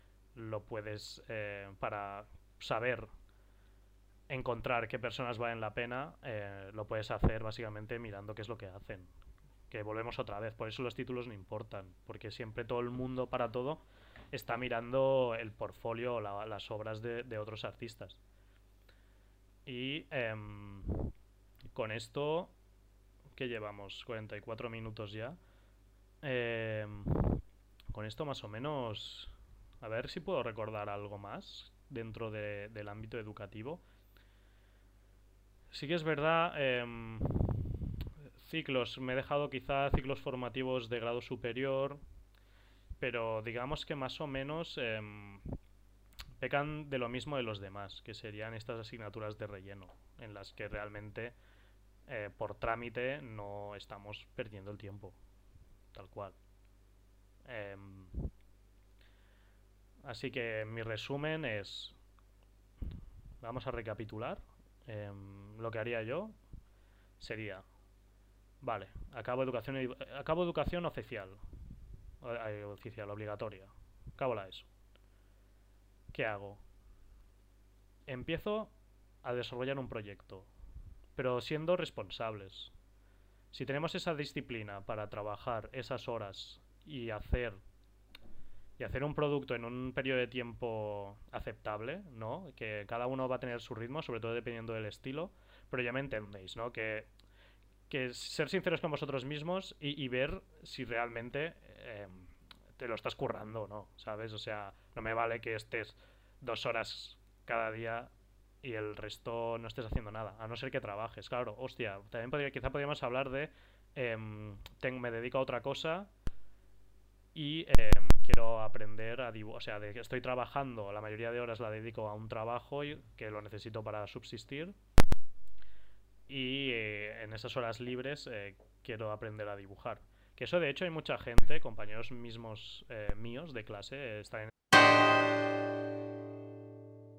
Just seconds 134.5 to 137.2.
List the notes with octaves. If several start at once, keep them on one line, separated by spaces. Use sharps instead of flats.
A2 D4 F#4 G4 C5 D#5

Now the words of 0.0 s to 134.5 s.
lo puedes eh, para saber encontrar qué personas valen la pena, eh, lo puedes hacer básicamente mirando qué es lo que hacen. Que volvemos otra vez, por eso los títulos no importan, porque siempre todo el mundo para todo está mirando el portfolio o las obras de, otros artistas. Y em, con esto, que llevamos 44 minutos ya. Em, con esto más o menos... A ver si puedo recordar algo más dentro del ámbito educativo. Sí que es verdad, em, ciclos, me he dejado quizá ciclos formativos de grado superior, pero digamos que más o menos em, pecan de lo mismo de los demás, que serían estas asignaturas de relleno, en las que realmente eh, por trámite no estamos perdiendo el tiempo, tal cual. Así que mi resumen es, vamos a recapitular. Em, lo que haría yo sería, vale, acabo educación, acabo educación oficial, oficial, obligatoria, acabo la ESO. ¿Qué hago? Empiezo a desarrollar un proyecto, pero siendo responsables. Si tenemos esa disciplina para trabajar esas horas y hacer hacer un producto en un periodo de tiempo aceptable, ¿no? Que cada uno va a tener su ritmo, sobre todo dependiendo del estilo, pero ya me entendéis, ¿no? Que, que ser sinceros con vosotros mismos y, ver si realmente eh, te lo estás currando, ¿no? ¿Sabes? O sea, no me vale que estés dos horas cada día y el resto no estés haciendo nada, a no ser que trabajes. Claro, hostia, también podría, quizá podríamos hablar de em, me dedico a otra cosa y em, quiero aprender a dibujar, o sea, estoy trabajando, la mayoría de horas la dedico a un trabajo que lo necesito para subsistir y eh, en esas horas libres eh, quiero aprender a dibujar. Que eso de hecho hay mucha gente, compañeros mismos eh, míos de clase, están en